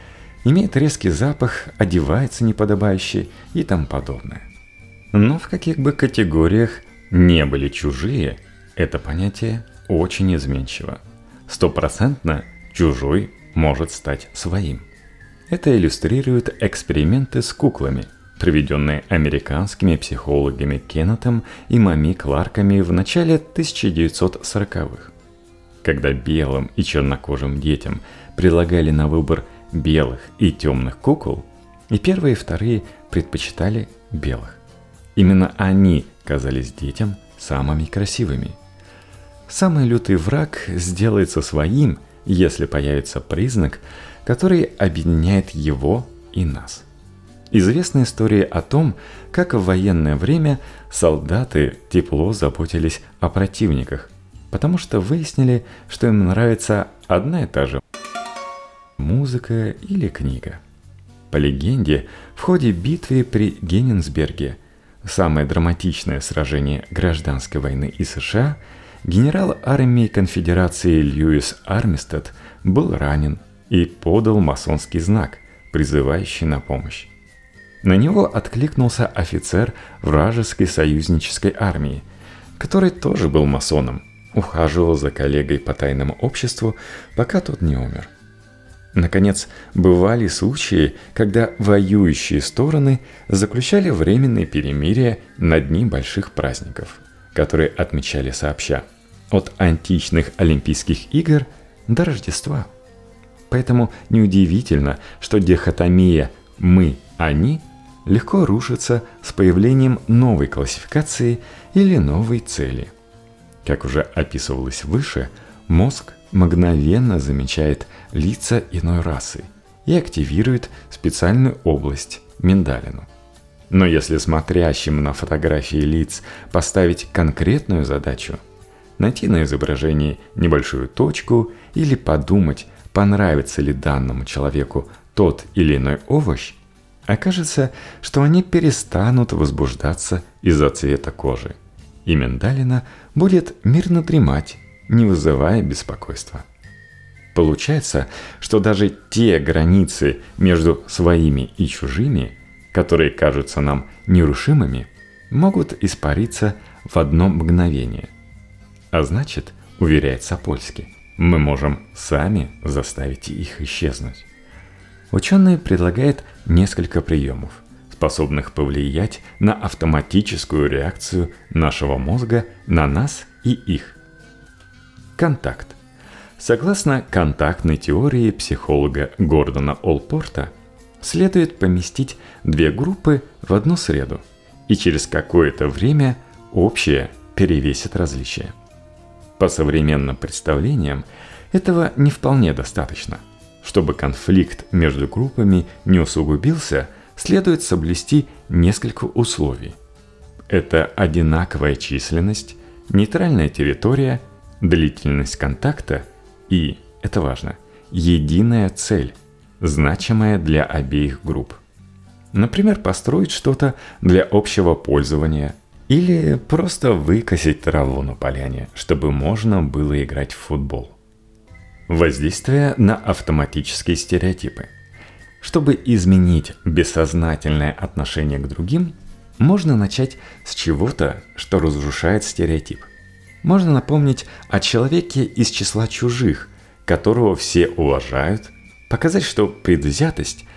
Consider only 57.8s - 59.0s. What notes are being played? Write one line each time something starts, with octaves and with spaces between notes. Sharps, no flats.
D5
D5
F5
A#5
C#5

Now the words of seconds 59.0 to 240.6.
музыка или книга. По легенде, в ходе битвы при Геннинсберге, самое драматичное сражение гражданской войны и США, генерал армии конфедерации Льюис Армистед был ранен и подал масонский знак, призывающий на помощь. На него откликнулся офицер вражеской союзнической армии, который тоже был масоном, ухаживал за коллегой по тайному обществу, пока тот не умер. Наконец, бывали случаи, когда воюющие стороны заключали временные перемирия на дни больших праздников, которые отмечали сообща от античных Олимпийских игр до Рождества– Поэтому неудивительно, что дихотомия «мы-они» легко рушится с появлением новой классификации или новой цели. Как уже описывалось выше, мозг мгновенно замечает лица иной расы и активирует специальную область– миндалину. Но если смотрящим на фотографии лиц поставить конкретную задачу– найти на изображении небольшую точку или подумать, понравится ли данному человеку тот или иной овощ, окажется, что они перестанут возбуждаться из-за цвета кожи, и миндалина будет мирно дремать, не вызывая беспокойства. Получается, что даже те границы между своими и чужими, которые кажутся нам нерушимыми, могут испариться в одно мгновение. А значит, уверяет Сапольский, мы можем сами заставить их исчезнуть. Ученые предлагают несколько приемов, способных повлиять на автоматическую реакцию нашего мозга на нас и их. Контакт. Согласно контактной теории психолога Гордона Олпорта, следует поместить две группы в одну среду, и через какое-то время общее перевесит различия. По современным представлениям этого не вполне достаточно. Чтобы конфликт между группами не усугубился, следует соблюсти несколько условий. Это одинаковая численность, нейтральная территория, длительность контакта и, это важно, единая цель, значимая для обеих групп. Например, построить что-то для общего пользования или просто выкосить траву на поляне, чтобы можно было играть в футбол. Воздействие на автоматические стереотипы. Чтобы изменить бессознательное отношение к другим, можно начать с чего-то, что разрушает стереотип. Можно напомнить о человеке из числа чужих, которого все уважают, показать, что предвзятость